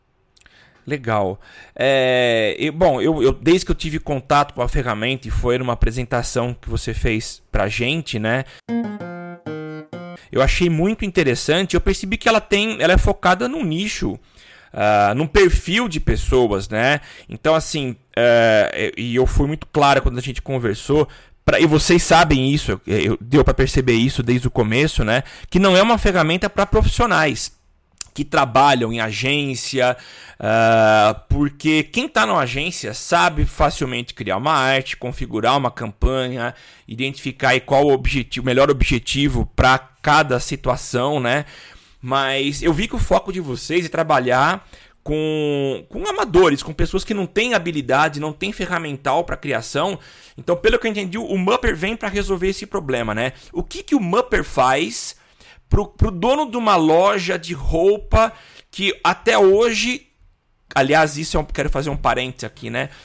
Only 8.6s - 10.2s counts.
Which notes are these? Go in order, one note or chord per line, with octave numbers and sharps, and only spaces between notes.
A#3
G#3
F3
D#3
F3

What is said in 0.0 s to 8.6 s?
Legal. É, e, bom, eu, eu, desde que eu tive contato com a ferramenta e foi numa apresentação que você fez pra gente, né?